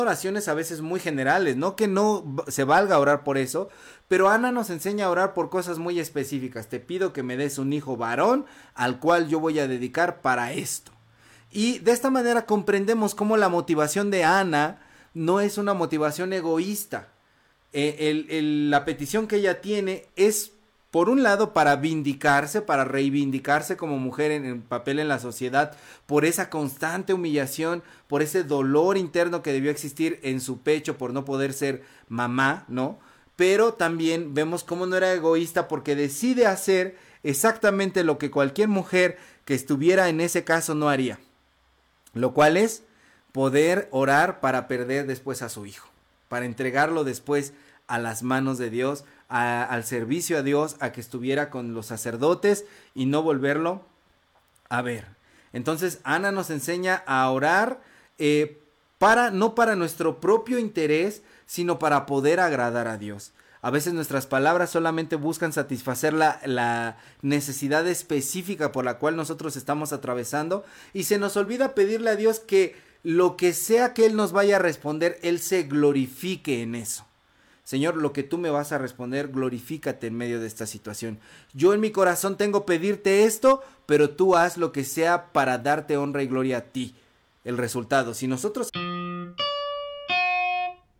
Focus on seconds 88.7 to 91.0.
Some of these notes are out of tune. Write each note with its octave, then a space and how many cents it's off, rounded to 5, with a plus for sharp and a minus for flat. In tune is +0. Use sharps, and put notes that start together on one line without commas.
F3 +10
D5 -35
F#4 -45